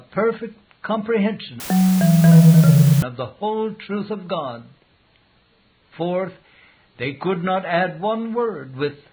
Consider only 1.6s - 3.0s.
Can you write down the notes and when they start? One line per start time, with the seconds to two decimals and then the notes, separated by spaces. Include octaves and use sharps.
1.70 F#3
2.01 E3
2.24 E3
2.32 D#3
2.54 D#3
2.64 C#3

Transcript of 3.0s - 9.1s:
of the whole truth of God. Fourth, they could not add one word with